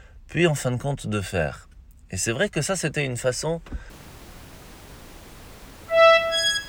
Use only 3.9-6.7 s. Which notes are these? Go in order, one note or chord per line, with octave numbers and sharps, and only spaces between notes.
E5
G#6